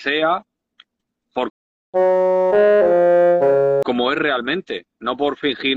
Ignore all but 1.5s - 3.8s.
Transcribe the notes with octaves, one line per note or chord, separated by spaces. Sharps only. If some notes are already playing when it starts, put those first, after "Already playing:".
F#3
G#3
F3
C#3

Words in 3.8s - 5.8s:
como es realmente, no por fingir